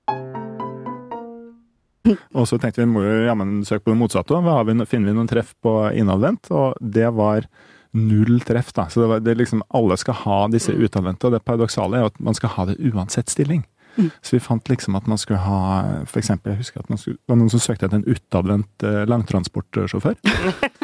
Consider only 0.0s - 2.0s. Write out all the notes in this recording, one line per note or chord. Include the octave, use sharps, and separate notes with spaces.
C3 G#5
A3 A#5
C3 B5
B3 B5
A#3 A#5